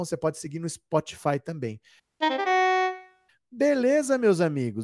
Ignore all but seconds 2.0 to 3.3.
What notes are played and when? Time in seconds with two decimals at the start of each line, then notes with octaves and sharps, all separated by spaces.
2.22 D#4
2.30 C4
2.38 G4
2.46 F#4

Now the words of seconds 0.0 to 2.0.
Você pode seguir no Spotify também.